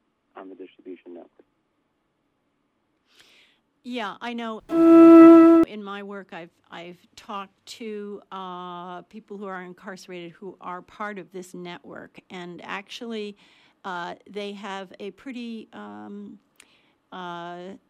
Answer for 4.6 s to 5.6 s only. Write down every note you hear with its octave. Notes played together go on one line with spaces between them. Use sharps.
E4